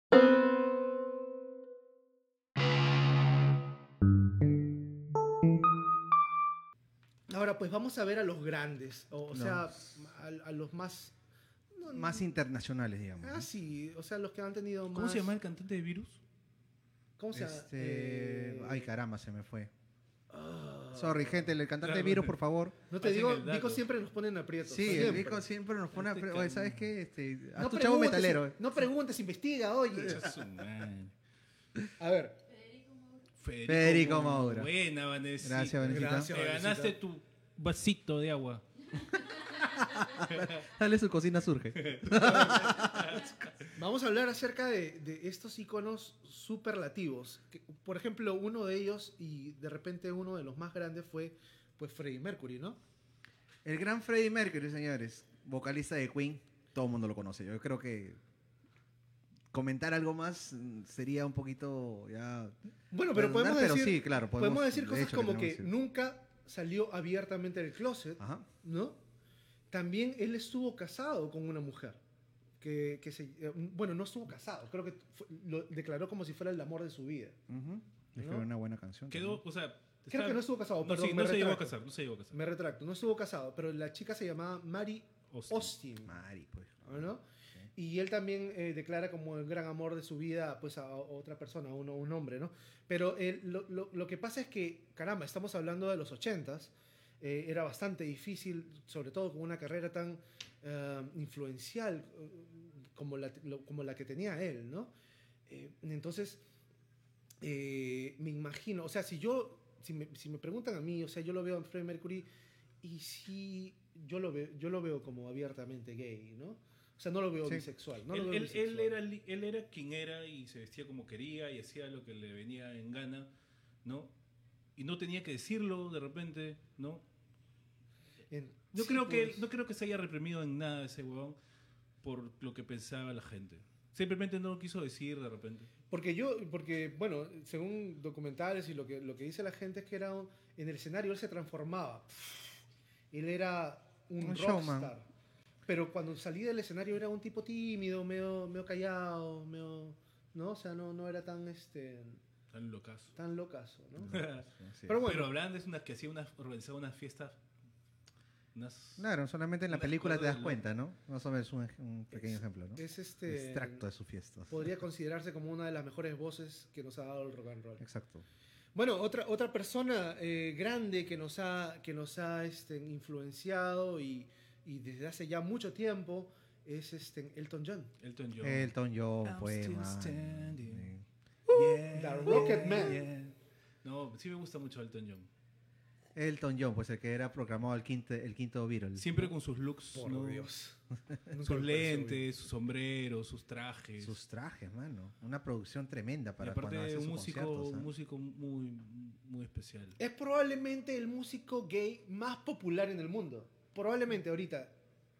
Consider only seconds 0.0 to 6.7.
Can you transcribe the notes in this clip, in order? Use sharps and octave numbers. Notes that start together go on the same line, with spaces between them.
B3 C4
C#3 F4 B4
G2
D3
A4
E3
D#6
D6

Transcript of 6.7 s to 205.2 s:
Ahora, pues vamos a ver a los grandes, o, sea, a, a los más... no, Más internacionales, digamos. ¿no? Ah, sí, o sea, los que han tenido más... ¿Cómo se llama el cantante de Virus? ¿Cómo se llama? Este... Eh, Ay, caramba, se me fue. Sorry, gente, el cantante de Claro. virus, por favor. No te Pasen digo. Vico siempre nos pone en aprietos. Sí, el siempre. Vico siempre nos pone a... Este Oye, can- ¿sabes qué? Este, No tu chavo preguntes, metalero. eh. No preguntes, investiga, oye. A ver, Federico, Federico. Moura. Buena, Vanessa. Gracias. Gracias. Te ganaste tu vasito de agua. Dale su cocina surge. vamos a hablar acerca de, de estos iconos superlativos. Que, por ejemplo, uno de ellos, y de repente uno de los más grandes, fue pues Freddie Mercury, ¿no? El gran Freddie Mercury, señores. Vocalista de Queen. Todo el mundo lo conoce. Yo creo que comentar algo más sería un poquito ya... Bueno, pero podemos pero decir, sí, claro, podemos, podemos- decir de cosas como que, tenemos que decir. nunca salió abiertamente del closet, Ajá. ¿no? También él estuvo casado con una mujer. Que, que se, eh, bueno, no estuvo casado, creo que fue- lo declaró como si fuera el amor de su vida. Era una buena canción. Quedó, o sea. Creo que no estuvo casado, No, perdón, sí, me no se llegó a retracto. casar, no se llegó a casar. Me retracto, no estuvo casado, pero la chica se llamaba Mary Austin. Austin. Mari, pues. ¿no? Y él también eh, declara como el gran amor de su vida pues a, a otra persona, a uno, un hombre, ¿no? Pero él- lo, lo- lo que pasa es que, caramba, estamos hablando de los ochentas, eh, era bastante difícil, sobre todo con una carrera tan eh, influencial eh, como la, lo- como la que tenía él, ¿no? Eh, entonces, eh, me imagino, o sea, si yo, si me, si me preguntan a mí, o sea, yo lo veo a Freddie Mercury y si yo lo veo, yo lo veo como abiertamente gay, ¿no? O sea, no lo veo Sí. bisexual, no él, lo veo él- bisexual. él era, él era quien era y se vestía como quería y hacía lo que le venía en gana, ¿no? Y no tenía que decirlo de repente, ¿no? En- sí, creo que no creo que se haya reprimido en nada ese huevón por lo que pensaba la gente. Simplemente no lo quiso decir de repente. Porque yo, porque, bueno, según documentales y lo que, lo que dice la gente es que era un- en el escenario él se transformaba. Él era un, Un showman. rockstar. Pero cuando salía del escenario era un tipo tímido, medio, medio callado, medio, ¿no? O sea, no, no era tan, este, Tan locazo. tan locazo, ¿no? Sí. Pero bueno, Pero hablaban de unas que hacía unas, organizaba unas fiestas. Unas. Claro, solamente en la película te das cuenta, ¿no? Más o menos un, un pequeño Es- ejemplo, ¿no? es este- Extracto de sus fiestas. podría considerarse como una de las mejores voces que nos ha dado el rock and roll. Exacto. Bueno, otra, otra persona eh, grande que nos ha, que nos ha este, influenciado y, y desde hace ya mucho tiempo es este, Elton John. Elton John. Elton John, I'm pues, standing. Sí. Yeah, The Rocket Man. yeah. No, sí me gusta mucho Elton John. Elton John, pues el que era proclamado el quinto, el quinto Beatle. Siempre con sus looks. Por ¿no? Dios. Sus lentes, sus sombreros, sus trajes. Sus trajes, mano. Una producción tremenda y para aparte cuando hace un sus músico, conciertos, ¿ah? un músico muy, muy especial. Es probablemente el músico gay más popular en el mundo. Probablemente ahorita.